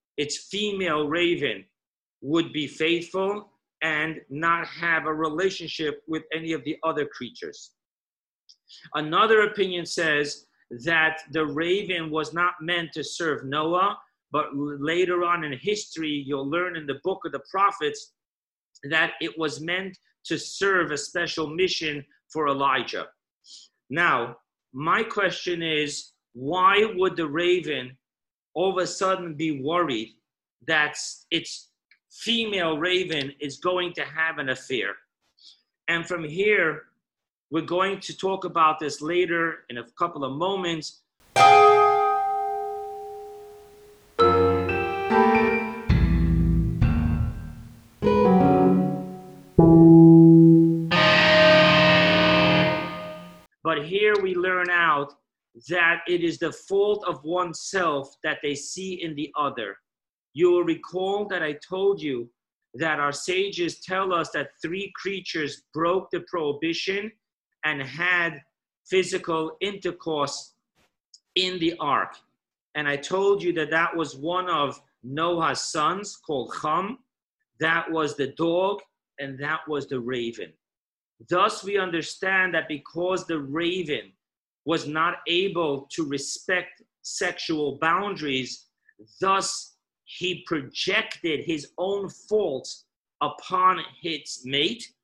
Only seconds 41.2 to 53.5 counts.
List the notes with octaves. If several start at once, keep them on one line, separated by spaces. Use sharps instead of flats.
G#4 A4 F5 G5
F#2 F3 A#4 E6
G4 E7
A3 A#3 G4 A5 B5
D7
A#1 E2 E3 G3
D#1 D#2 G#2
G#3 A#4 B4
F#3 G4
D3 F#3 C#4
E3
F3 D#4